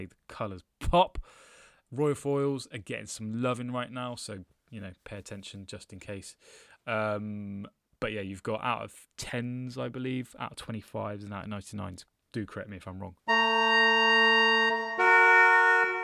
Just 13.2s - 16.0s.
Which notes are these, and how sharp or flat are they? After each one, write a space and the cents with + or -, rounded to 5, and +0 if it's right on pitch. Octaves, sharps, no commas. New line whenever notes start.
A3 +30 A#5 +0
F#4 -15 A#4 -25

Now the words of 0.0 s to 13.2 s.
The colours pop. Royal Foils are getting some loving right now, so you know, pay attention just in case. Um, but yeah, you've got out of tens, I believe, out of 25s and out of 99s. Do correct me if I'm wrong.